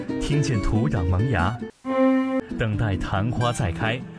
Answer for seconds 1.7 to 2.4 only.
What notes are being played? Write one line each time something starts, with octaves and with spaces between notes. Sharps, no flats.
C4